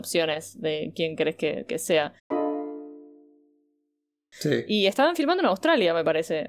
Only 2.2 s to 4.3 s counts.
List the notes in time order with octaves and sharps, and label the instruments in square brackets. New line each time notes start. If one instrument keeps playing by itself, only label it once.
[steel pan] D4 F4 A4 D#5 B5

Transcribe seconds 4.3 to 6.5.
Sí. Y estaban filmando en Australia, me parece.